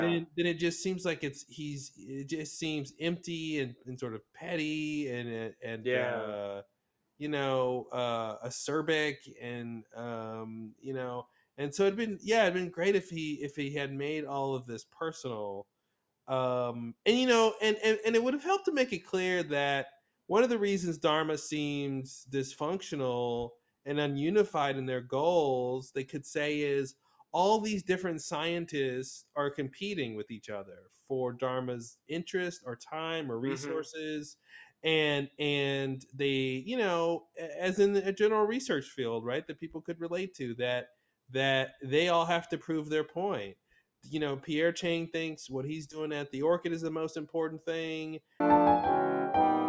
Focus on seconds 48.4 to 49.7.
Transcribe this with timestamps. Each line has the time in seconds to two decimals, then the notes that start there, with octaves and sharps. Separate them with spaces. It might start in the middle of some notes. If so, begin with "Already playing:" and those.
Already playing: F3 A3 D4
48.50 A5
48.67 G#5
48.84 C#3 E3 G#3 C#4 F#4 G5
49.34 A#2 G3 B3 D#4 G5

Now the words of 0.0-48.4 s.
then, then it just seems like it's he's it just seems empty and, and sort of petty and and Yeah. uh, you know uh acerbic and um you know and so it'd been yeah it'd been great if he if he had made all of this personal um and you know and and, and it would have helped to make it clear that one of the reasons dharma seems dysfunctional and ununified in their goals they could say is all these different scientists are competing with each other for dharma's interest or time or Mhm. resources and and they you know as in a general research field right that people could relate to that that they all have to prove their point you know pierre chang thinks what he's doing at the orchid is the most important thing